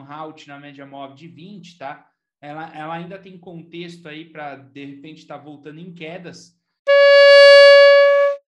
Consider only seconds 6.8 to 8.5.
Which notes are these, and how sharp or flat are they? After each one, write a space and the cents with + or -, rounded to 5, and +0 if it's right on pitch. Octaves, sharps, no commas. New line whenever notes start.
C#5 +30